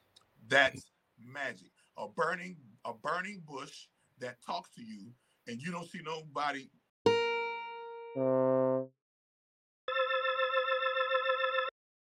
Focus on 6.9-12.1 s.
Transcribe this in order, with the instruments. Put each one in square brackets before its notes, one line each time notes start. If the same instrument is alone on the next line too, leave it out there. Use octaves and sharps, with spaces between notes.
[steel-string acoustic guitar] A#4
[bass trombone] C3
[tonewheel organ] C5 E6 A6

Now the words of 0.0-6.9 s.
That's magic. A burning a burning bush that talks to you and you don't see nobody